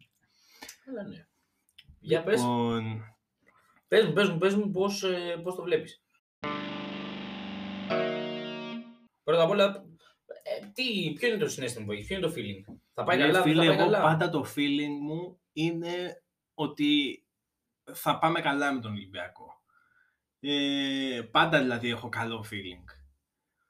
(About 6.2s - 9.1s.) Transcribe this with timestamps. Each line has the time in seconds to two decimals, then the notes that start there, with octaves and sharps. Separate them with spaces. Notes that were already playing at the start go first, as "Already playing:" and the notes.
6.44 D2 D3 G3
7.90 D#3 F#3 A#3 E5